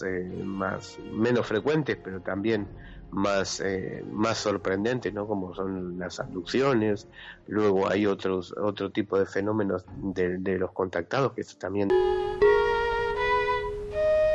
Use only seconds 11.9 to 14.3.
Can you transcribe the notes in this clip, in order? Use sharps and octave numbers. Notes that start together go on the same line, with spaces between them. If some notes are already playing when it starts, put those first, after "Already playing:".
Already playing: F#4 G#4
G#4 A#4
B4
D#5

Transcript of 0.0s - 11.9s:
eh, más, menos frecuentes, pero también más, eh, más sorprendentes, ¿no? Como son las abducciones, luego hay otros, otro tipo de fenómenos de, de los contactados, que eso también